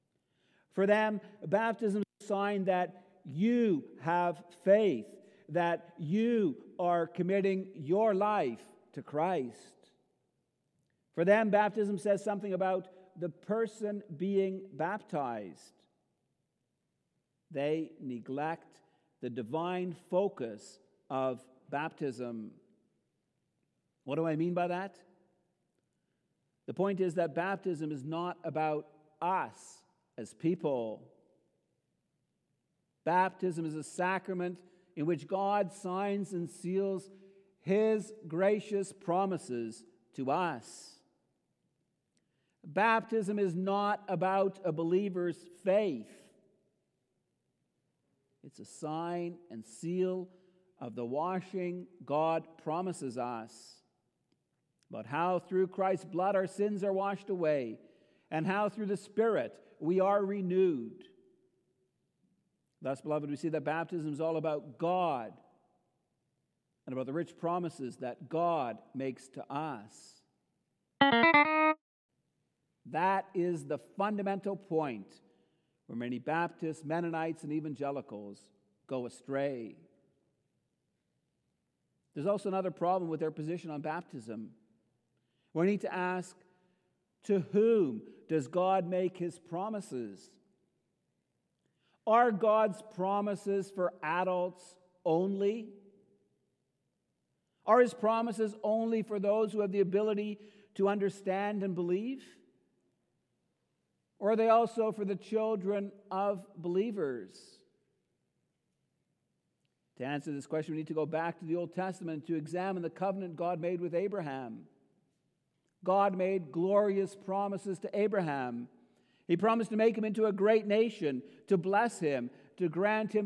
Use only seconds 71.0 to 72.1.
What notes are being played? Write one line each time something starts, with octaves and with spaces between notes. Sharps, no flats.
C#4
A#3
E4
D4
D#4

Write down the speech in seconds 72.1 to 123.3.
That is the fundamental point where many Baptists, Mennonites, and evangelicals go astray. There's also another problem with their position on baptism. We need to ask to whom does God make his promises? Are God's promises for adults only? Are his promises only for those who have the ability to understand and believe? Or are they also for the children of believers? To answer this question, we need to go back to the Old Testament to examine the covenant God made with Abraham. God made glorious promises to Abraham. He promised to make him into a great nation, to bless him, to grant him